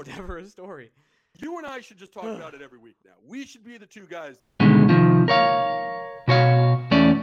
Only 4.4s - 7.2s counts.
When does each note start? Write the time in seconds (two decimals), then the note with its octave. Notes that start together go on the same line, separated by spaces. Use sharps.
4.60 D2 B2 D3 D#3 G3 G#3
4.89 C3 D#3 F3
5.28 A#4 C#5 F5
6.28 B2 F#4 C#5 F5
6.91 E2 A3 C#4 D5